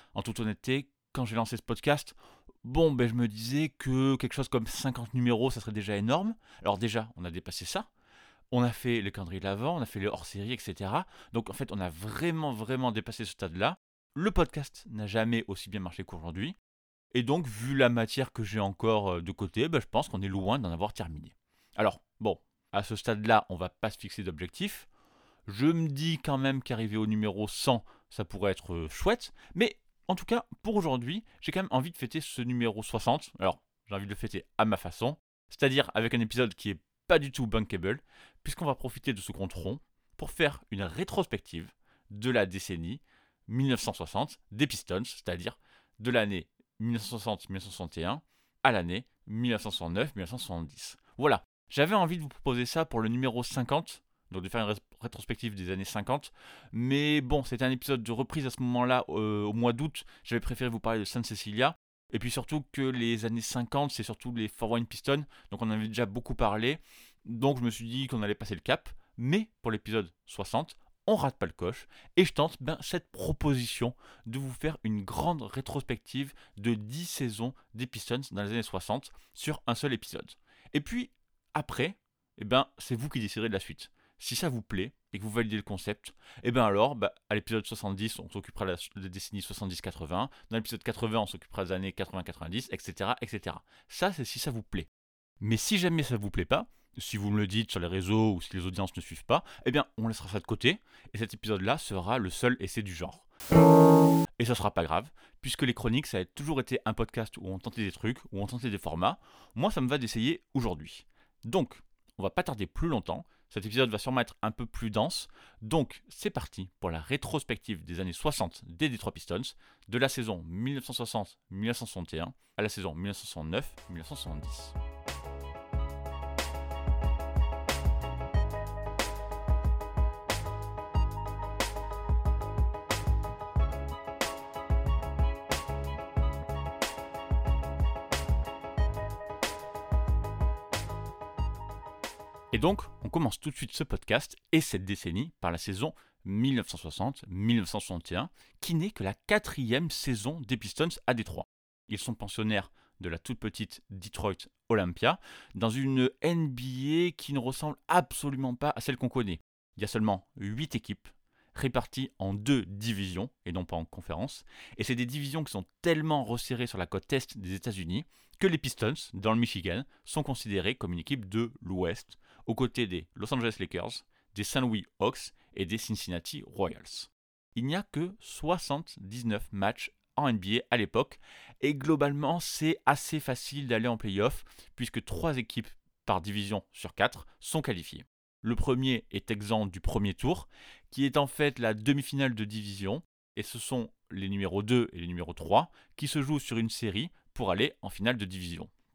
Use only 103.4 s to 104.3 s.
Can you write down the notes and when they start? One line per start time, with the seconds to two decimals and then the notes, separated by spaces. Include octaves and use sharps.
103.52 D#3 E3 C#4 A4 C#5 A5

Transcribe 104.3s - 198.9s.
Et ça sera pas grave, puisque les chroniques, ça a toujours été un podcast où on tentait des trucs, où on tentait des formats. Moi, ça me va d'essayer aujourd'hui. Donc, on va pas tarder plus longtemps. Cet épisode va sûrement être un peu plus dense. Donc, c'est parti pour la rétrospective des années 60 des Detroit Pistons, de la saison 1960-1961 à la saison 1969-1970. Et donc, on commence tout de suite ce podcast et cette décennie par la saison 1960-1961, qui n'est que la quatrième saison des Pistons à Détroit. Ils sont pensionnaires de la toute petite Detroit Olympia, dans une NBA qui ne ressemble absolument pas à celle qu'on connaît. Il y a seulement 8 équipes réparties en deux divisions, et non pas en conférences, et c'est des divisions qui sont tellement resserrées sur la côte est des États-Unis que les Pistons, dans le Michigan, sont considérés comme une équipe de l'Ouest, aux côtés des Los Angeles Lakers, des St. Louis Hawks et des Cincinnati Royals. Il n'y a que 79 matchs en NBA à l'époque, et globalement c'est assez facile d'aller en playoff, puisque 3 équipes par division sur 4 sont qualifiées. Le premier est exempt du premier tour, qui est en fait la demi-finale de division, et ce sont les numéros 2 et les numéros 3 qui se jouent sur une série pour aller en finale de division.